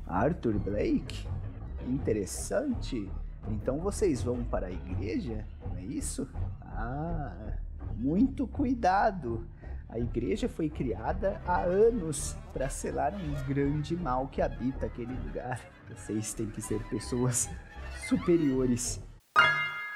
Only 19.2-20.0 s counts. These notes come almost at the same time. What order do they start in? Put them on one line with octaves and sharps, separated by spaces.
D#6 F6 C7 G#6